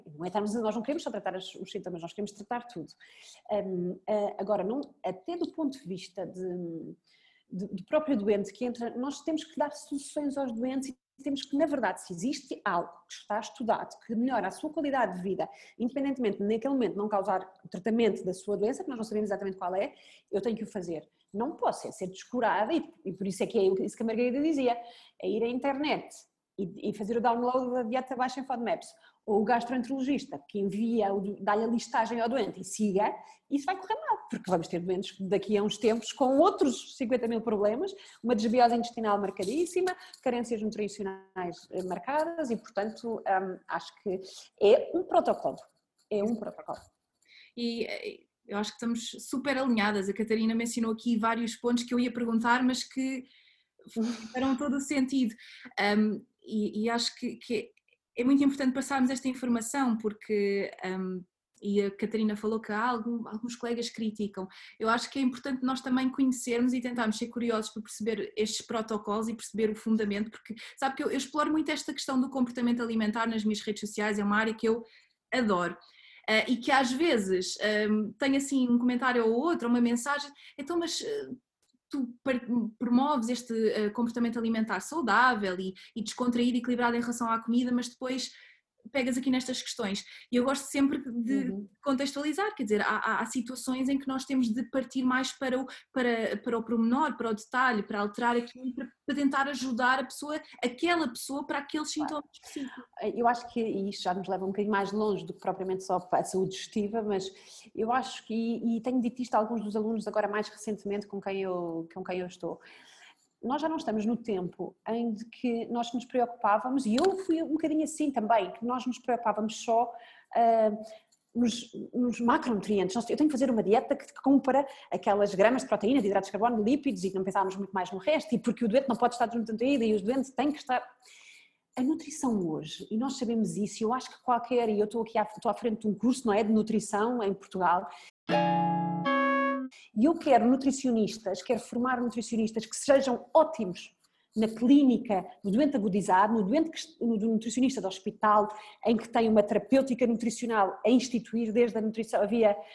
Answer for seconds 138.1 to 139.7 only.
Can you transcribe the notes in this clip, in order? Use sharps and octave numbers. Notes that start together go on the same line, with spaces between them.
D3 F3 E4 D5 F5 G#5
C4 C#5